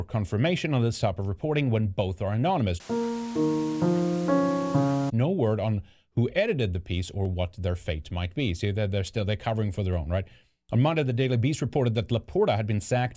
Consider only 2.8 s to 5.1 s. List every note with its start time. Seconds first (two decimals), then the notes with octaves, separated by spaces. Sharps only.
2.89 A#3
3.35 D#3
3.82 F3
4.28 C#4
4.74 C#3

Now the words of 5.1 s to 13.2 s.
No word on who edited the piece or what their fate might be. See, they're, they're still they're covering for their own, right? On Monday, the Daily Beast reported that Laporta had been sacked